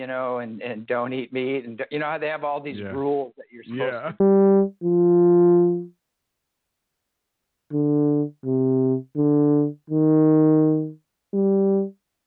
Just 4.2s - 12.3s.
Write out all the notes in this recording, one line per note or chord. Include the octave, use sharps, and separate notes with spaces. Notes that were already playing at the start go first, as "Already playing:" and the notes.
Already playing: G3
F3
D3
C3
D3
D#3
G3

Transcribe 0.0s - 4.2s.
know, and and don't eat meat, and you know how they have all these Yeah. rules that you're supposed